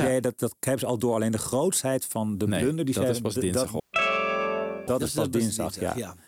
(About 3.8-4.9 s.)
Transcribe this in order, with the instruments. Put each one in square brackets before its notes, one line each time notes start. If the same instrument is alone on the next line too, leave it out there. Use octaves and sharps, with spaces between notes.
[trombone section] F2 G3 A3 [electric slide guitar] C#5 E5 [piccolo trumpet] D6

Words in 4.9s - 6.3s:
dat is pas is pas dinsdag, dinsdag, ja. ja.